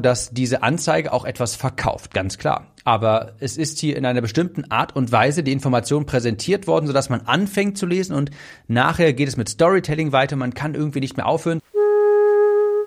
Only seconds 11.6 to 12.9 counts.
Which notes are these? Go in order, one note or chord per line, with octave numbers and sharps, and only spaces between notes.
G#4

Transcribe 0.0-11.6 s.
dass diese Anzeige auch etwas verkauft, ganz klar. Aber es ist hier in einer bestimmten Art und Weise die Information präsentiert worden, sodass man anfängt zu lesen und nachher geht es mit Storytelling weiter. Man kann irgendwie nicht mehr aufhören